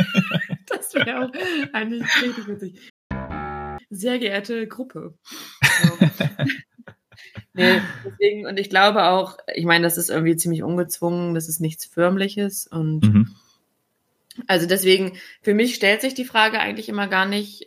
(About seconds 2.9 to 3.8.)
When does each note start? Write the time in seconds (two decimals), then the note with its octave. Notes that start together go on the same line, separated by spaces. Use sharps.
3.11 C2
3.30 D2